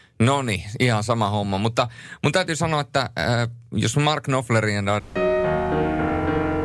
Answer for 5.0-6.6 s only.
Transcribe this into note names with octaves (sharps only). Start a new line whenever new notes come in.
F#3 D#5
D#2
D#3
F1
D#3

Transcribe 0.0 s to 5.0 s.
No niin, ihan sama homma. Mutta mun täytyy sanoa, että äh, jos Mark Knopflerin ja